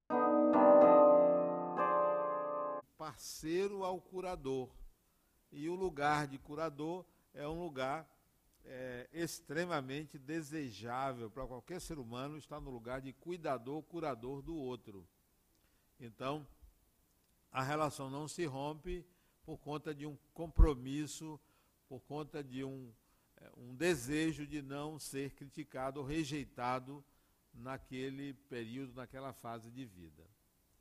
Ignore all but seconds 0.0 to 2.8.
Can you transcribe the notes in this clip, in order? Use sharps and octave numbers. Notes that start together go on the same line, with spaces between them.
D3 B3 D#4
C3 D#3 G3 D4
D3 F3 D#5 G#5
G#4 C5 D5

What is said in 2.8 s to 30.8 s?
parceiro ao curador. E o lugar de curador é um lugar é, extremamente desejável para qualquer ser humano estar no lugar de cuidador, curador do outro. Então, a relação não se rompe por conta de um compromisso, por conta de um, é, um desejo de não ser criticado ou rejeitado naquele período, naquela fase de vida.